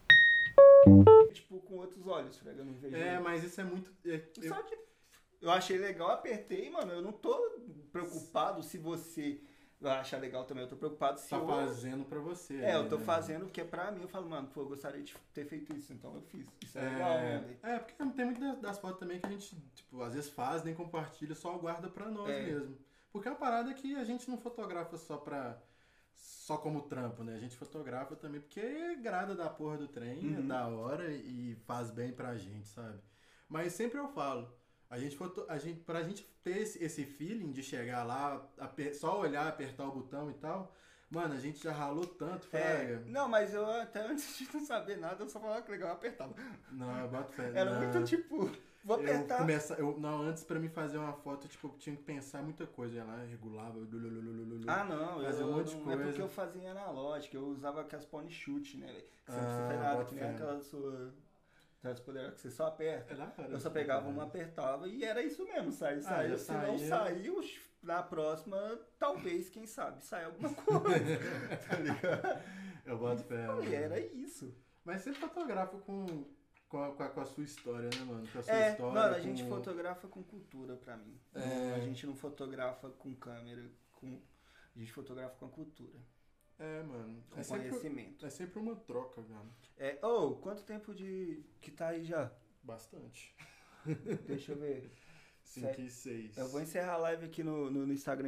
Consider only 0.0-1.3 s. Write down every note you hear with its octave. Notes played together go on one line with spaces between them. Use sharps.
A#6
C#5
G2
A4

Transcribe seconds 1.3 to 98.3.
tipo, com outros olhos, Frega. Eu não vejo. É, mas isso é muito. É, eu... Só que eu achei legal, apertei, mano. Eu não tô preocupado se você achar legal também. Eu tô preocupado se. Tá eu... fazendo pra você. É, eu tô né? fazendo o que é pra mim. Eu falo, mano, pô, eu gostaria de ter feito isso, então eu fiz. Isso é, é legal, né? É, porque tem muitas das fotos também que a gente, tipo, às vezes faz, nem compartilha, só guarda pra nós é. mesmo. Porque é uma parada que a gente não fotografa só pra. Só como trampo, né? A gente fotografa também porque é grada da porra do trem, é uhum. é da hora e faz bem pra gente, sabe? Mas sempre eu falo, a gente, foto, a gente pra gente ter esse, esse feeling de chegar lá, só olhar, apertar o botão e tal, Mano, a gente já ralou tanto, Fraga. É, não, mas eu até antes de não saber nada, eu só falava que legal, eu apertava. Não, eu boto fé. Era não. muito tipo. Vou apertar. Eu começa, eu, não, antes pra mim fazer uma foto, tipo, eu tinha que pensar muita coisa. Eu lá, regulava. Ah, não. Fazia um monte de coisa. É porque eu fazia analógico, eu usava aquelas pony shoot, né, velho? Você ah, não precisa nada, que nem aquela sua Trajes poderosos que você só aperta. É da hora. Eu só pegava uma, apertava e era isso mesmo, saiu, Ah, saiu. já Se não saía. saiu, na próxima, talvez, quem sabe, sai alguma coisa. tá ligado? Eu boto fé. E mano. era isso. Mas você fotografa com, com, a, com a- sua história, né, mano? Com a sua É, história. mano, a com- gente fotografa com cultura pra mim. É. A gente não fotografa com câmera, com... a gente fotografa com a cultura, É, mano. com É sempre, conhecimento. é sempre uma troca, cara. É, ô, quanto tempo de que tá aí já? Bastante. Deixa eu ver. 5 e 6. Eu vou encerrar a live aqui no, no, no Instagram